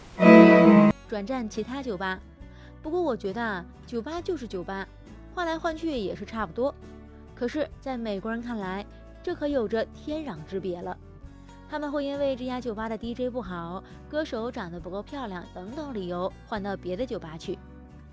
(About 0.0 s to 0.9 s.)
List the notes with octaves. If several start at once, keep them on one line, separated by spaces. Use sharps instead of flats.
F#3 A3 E4 B4 D#5
D#3 G#3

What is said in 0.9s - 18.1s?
转战其他酒吧。不过我觉得啊，酒吧就是酒吧，换来换去也是差不多。可是，在美国人看来，这可有着天壤之别了。他们会因为这家酒吧的 DJ 不好，歌手长得不够漂亮等等理由换到别的酒吧去。